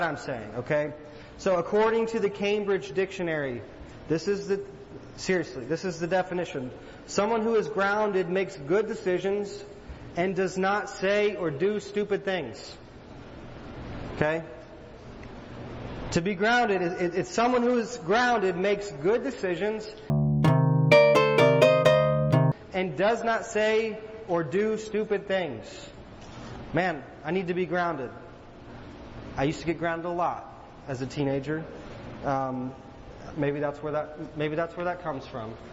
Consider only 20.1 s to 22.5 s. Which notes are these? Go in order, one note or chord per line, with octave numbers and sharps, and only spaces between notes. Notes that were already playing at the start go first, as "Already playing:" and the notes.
Already playing: D2
C3 D#3
D2 A#4 D5
A4 C5
C3 D#3 A#4 D5
C5 D#5
D2 C5 D#5
C3 D#3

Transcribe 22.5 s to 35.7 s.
and does not say or do stupid things. Man, I need to be grounded. I used to get grounded a lot as a teenager. Um, maybe that's where that maybe that's where that comes from.